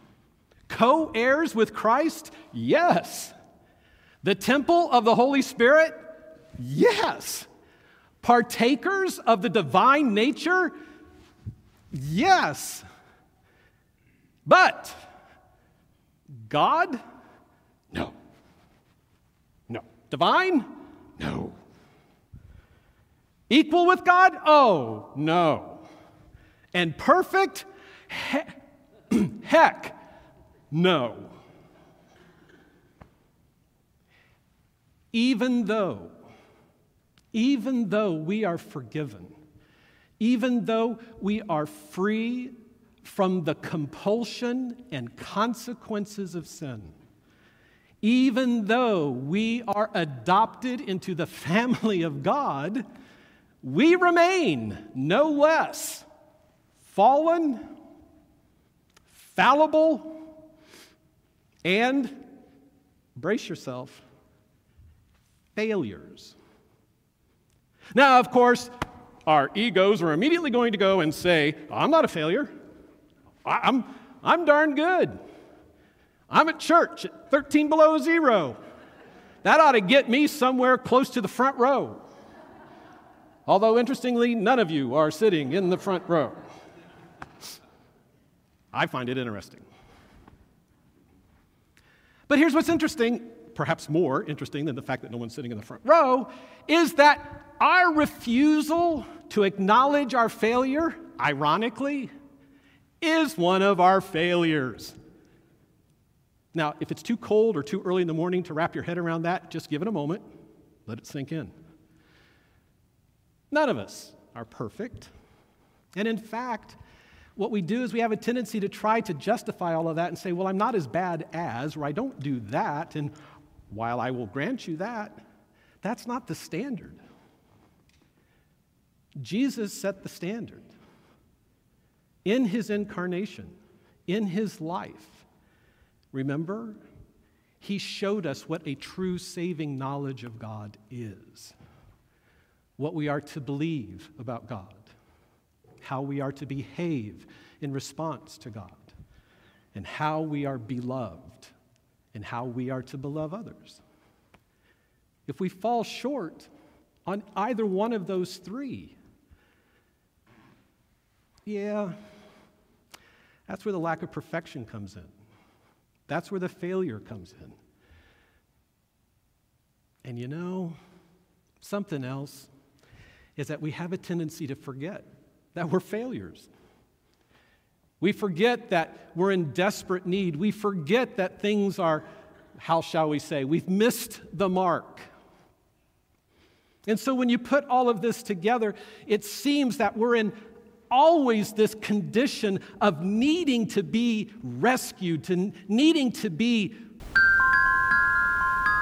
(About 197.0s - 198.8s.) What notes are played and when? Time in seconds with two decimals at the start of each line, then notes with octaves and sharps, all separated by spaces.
197.15 F6 G6
197.40 C6
197.53 G#6
197.66 C6
197.91 F6 G#6
198.15 F6
198.41 C6
198.66 D#6 G#6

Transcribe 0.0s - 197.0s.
Co heirs with Christ? Yes. The temple of the Holy Spirit? Yes. Partakers of the divine nature? Yes. But God? No. No. Divine? No. Equal with God? Oh, no. And perfect? He- heck, no. Even though, even though we are forgiven, even though we are free from the compulsion and consequences of sin. Even though we are adopted into the family of God, we remain no less fallen, fallible, and, brace yourself, failures. Now, of course, our egos are immediately going to go and say, I'm not a failure. I'm, I'm darn good. I'm at church at 13 below zero. That ought to get me somewhere close to the front row. Although, interestingly, none of you are sitting in the front row. I find it interesting. But here's what's interesting, perhaps more interesting than the fact that no one's sitting in the front row, is that our refusal to acknowledge our failure, ironically, is one of our failures. Now, if it's too cold or too early in the morning to wrap your head around that, just give it a moment. Let it sink in. None of us are perfect. And in fact, what we do is we have a tendency to try to justify all of that and say, well, I'm not as bad as, or I don't do that. And while I will grant you that, that's not the standard. Jesus set the standard in his incarnation, in his life. Remember? he showed us what a true saving knowledge of God is, what we are to believe about God, how we are to behave in response to God, and how we are beloved, and how we are to beloved others. If we fall short on either one of those three, yeah, that's where the lack of perfection comes in. That's where the failure comes in. And you know, something else is that we have a tendency to forget that we're failures. We forget that we're in desperate need. We forget that things are, how shall we say, we've missed the mark. And so when you put all of this together, it seems that we're in always this condition of needing to be rescued, to needing to be